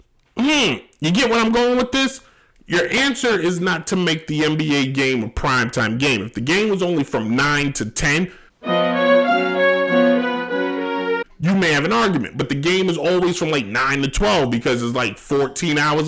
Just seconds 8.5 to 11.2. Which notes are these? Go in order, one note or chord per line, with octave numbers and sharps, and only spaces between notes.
F3 B3 D#5
C#5
F#3 C#4 F5
C#5
F3 B3 C#5
B4
F#3 C#4 B4
A#4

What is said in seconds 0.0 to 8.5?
hmm, you get what I'm going with this? Your answer is not to make the NBA game a primetime game. If the game was only from 9 to 10,